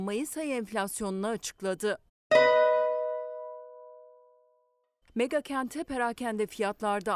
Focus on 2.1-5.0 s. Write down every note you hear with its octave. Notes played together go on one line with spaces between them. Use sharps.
B4 D#5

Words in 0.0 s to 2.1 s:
Mayıs ayı enflasyonunu açıkladı.